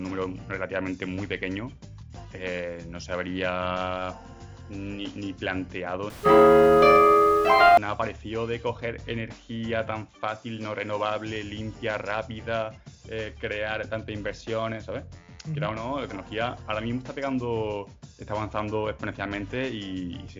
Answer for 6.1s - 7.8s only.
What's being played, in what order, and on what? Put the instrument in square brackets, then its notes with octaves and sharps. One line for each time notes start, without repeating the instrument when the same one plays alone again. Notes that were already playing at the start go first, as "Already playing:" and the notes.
[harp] D#2 E4 [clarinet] G#4
[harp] D5
E5 G5 C6
D#5 F5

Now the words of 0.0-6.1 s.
número relativamente muy pequeño, eh, no se habría ni, ni, planteado